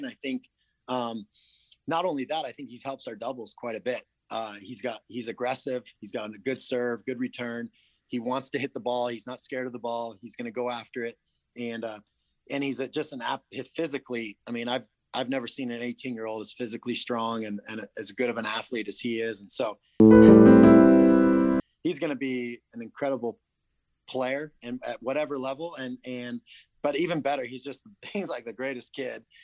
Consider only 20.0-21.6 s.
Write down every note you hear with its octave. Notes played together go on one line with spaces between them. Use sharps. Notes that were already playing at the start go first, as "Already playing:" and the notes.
Already playing: A2
B4
G3
C4
E4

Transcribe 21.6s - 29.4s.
he's going to be an incredible player and at whatever level. And and but even better, he's just he's like the greatest kid.